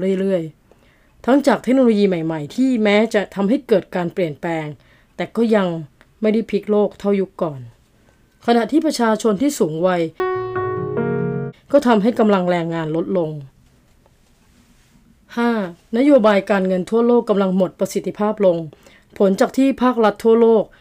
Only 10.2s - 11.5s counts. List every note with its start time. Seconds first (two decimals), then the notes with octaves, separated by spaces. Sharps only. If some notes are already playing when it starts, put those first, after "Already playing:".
Already playing: F#4
10.34 A#2
10.55 G#2 B2 F#4
10.76 C#3 F3
10.97 G#3 A#3
11.09 F#3
11.20 F3
11.31 D#3 F#3